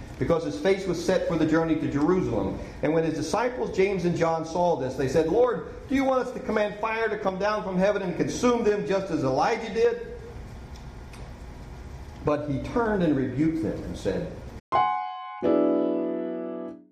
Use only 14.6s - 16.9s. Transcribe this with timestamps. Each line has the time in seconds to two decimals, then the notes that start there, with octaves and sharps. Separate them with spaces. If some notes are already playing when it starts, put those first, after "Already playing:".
14.72 F#5 G#5 C6
15.42 F#3 B3 D4 E4 G#4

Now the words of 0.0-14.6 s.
because his face was set for the journey to Jerusalem. And when his disciples, James and John, saw this, they said, Lord, do you want us to command fire to come down from heaven and consume them just as Elijah did? But he turned and rebuked them and said,